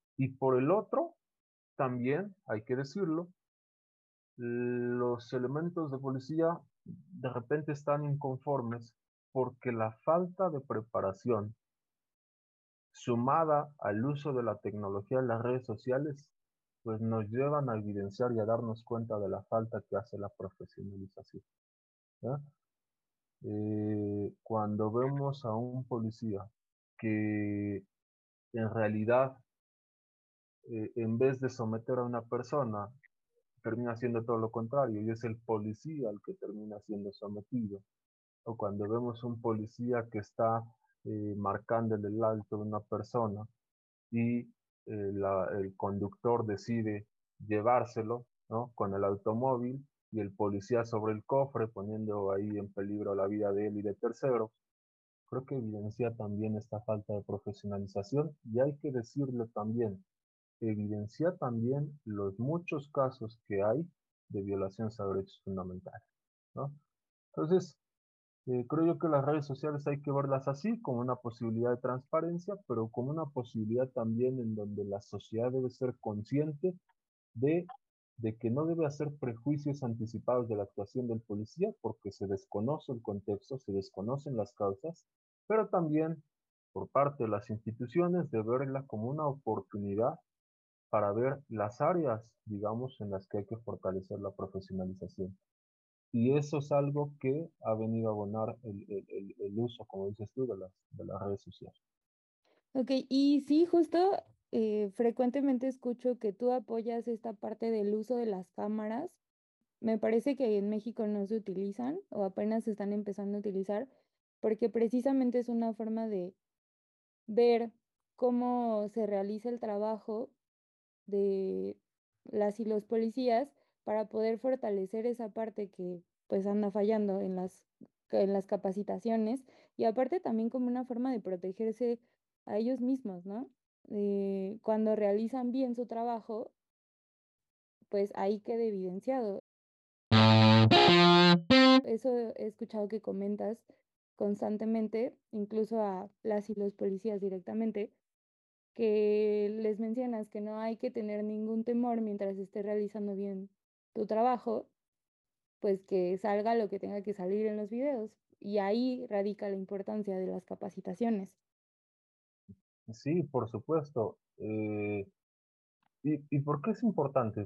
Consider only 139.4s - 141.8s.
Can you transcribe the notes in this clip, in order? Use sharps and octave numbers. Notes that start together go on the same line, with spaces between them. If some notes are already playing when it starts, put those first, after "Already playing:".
A2
F4 G#4
F3
C4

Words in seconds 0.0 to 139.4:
Y por el otro, también, hay que decirlo, los elementos de policía de repente están inconformes porque la falta de preparación sumada al uso de la tecnología en las redes sociales, pues nos llevan a evidenciar y a darnos cuenta de la falta que hace la profesionalización. Eh, cuando vemos a un policía que en realidad, eh, en vez de someter a una persona, termina haciendo todo lo contrario y es el policía el que termina siendo sometido o cuando vemos un policía que está eh, marcando el alto de una persona y eh, el conductor decide llevárselo ¿no? con el automóvil y el policía sobre el cofre poniendo ahí en peligro la vida de él y de terceros, creo que evidencia también esta falta de profesionalización y hay que decirlo también, evidencia también los muchos casos que hay de violaciones a derechos fundamentales. ¿no? Entonces, eh, creo yo que las redes sociales hay que verlas así, como una posibilidad de transparencia, pero como una posibilidad también en donde la sociedad debe ser consciente de, de que no debe hacer prejuicios anticipados de la actuación del policía porque se desconoce el contexto, se desconocen las causas, pero también por parte de las instituciones de verla como una oportunidad para ver las áreas, digamos, en las que hay que fortalecer la profesionalización. Y eso es algo que ha venido a abonar el, el, el uso, como dices tú, de las, de las redes sociales. Ok, y sí, justo eh, frecuentemente escucho que tú apoyas esta parte del uso de las cámaras. Me parece que en México no se utilizan o apenas se están empezando a utilizar porque precisamente es una forma de ver cómo se realiza el trabajo de las y los policías para poder fortalecer esa parte que pues anda fallando en las, en las capacitaciones y aparte también como una forma de protegerse a ellos mismos, ¿no? Eh, cuando realizan bien su trabajo, pues ahí queda evidenciado.